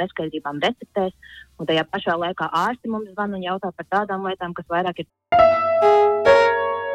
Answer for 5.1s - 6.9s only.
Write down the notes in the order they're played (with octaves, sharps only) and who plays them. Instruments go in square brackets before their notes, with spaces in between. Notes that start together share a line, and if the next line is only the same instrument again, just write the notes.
[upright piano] F5
E5
[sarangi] G#4
[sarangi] A#4 [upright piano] C#5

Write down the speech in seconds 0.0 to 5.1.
neskaidrībām receptēs. Un tajā pašā laikā ārsti mums zvan un jautā par tādām lietām, kas vairāk ir